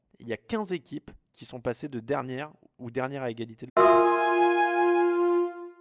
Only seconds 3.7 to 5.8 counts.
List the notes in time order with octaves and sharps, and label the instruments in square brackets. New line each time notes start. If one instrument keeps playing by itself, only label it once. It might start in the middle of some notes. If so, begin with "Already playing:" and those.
[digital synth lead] F4 [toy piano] F#4 E5 E6 [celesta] A#4 C6 D#6 [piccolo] G#5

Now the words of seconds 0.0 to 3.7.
il y a 15 équipes qui sont passées de dernière ou dernière à égalité de